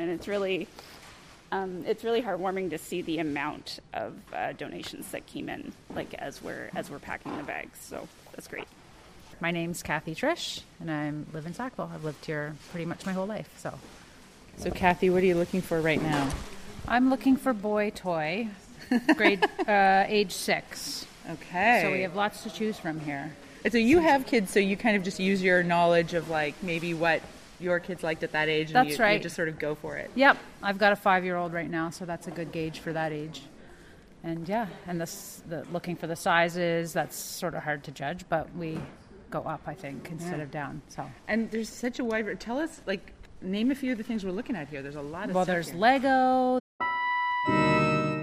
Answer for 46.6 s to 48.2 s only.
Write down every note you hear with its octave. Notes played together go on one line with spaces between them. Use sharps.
B5 E6
D#2 B2 D3 G3 D#4 E6